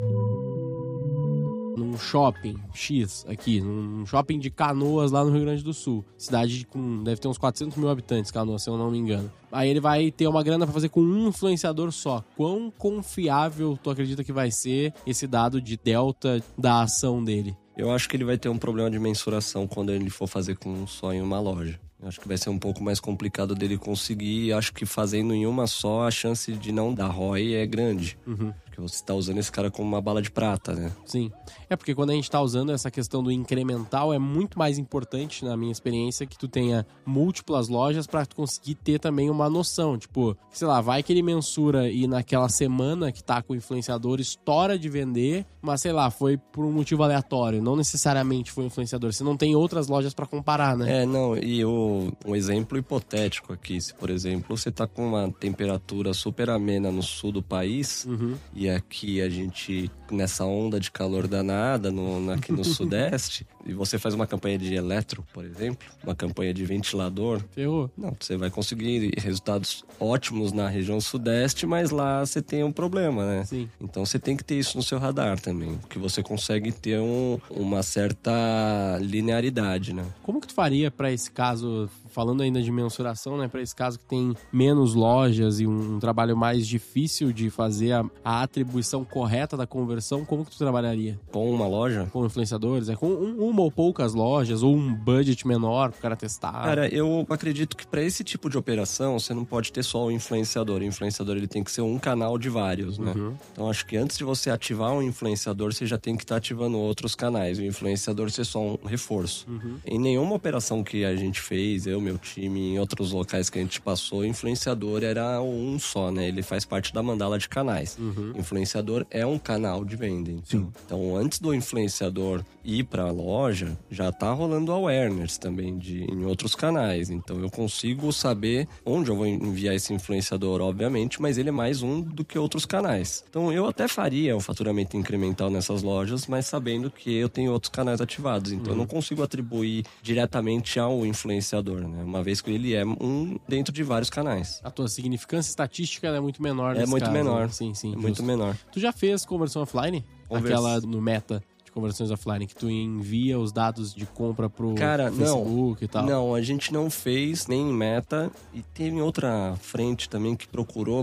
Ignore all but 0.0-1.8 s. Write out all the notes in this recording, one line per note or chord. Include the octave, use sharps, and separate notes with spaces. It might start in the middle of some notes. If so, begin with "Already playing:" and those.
Already playing: A2 B4
G3
C3
E3
C3
D3
A3
A3